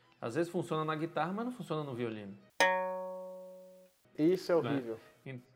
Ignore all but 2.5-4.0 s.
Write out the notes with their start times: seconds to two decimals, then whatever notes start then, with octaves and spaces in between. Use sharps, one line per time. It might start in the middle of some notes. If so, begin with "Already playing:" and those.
2.60 F#3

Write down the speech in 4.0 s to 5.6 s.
Isso é horrível. Né?